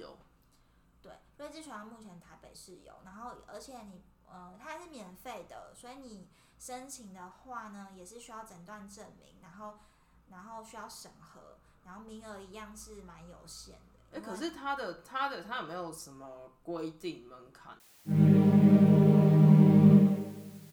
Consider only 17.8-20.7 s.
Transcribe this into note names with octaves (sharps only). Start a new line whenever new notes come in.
G#2 D#3 G3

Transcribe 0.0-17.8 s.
有。对，瑞智学校目前台北市有，然后而且你呃它还是免费的，所以你申请的话呢，也是需要诊断证明，然后然后需要审核，然后名额一样是蛮有限的。哎、可是他的他的他有没有什么规定门槛？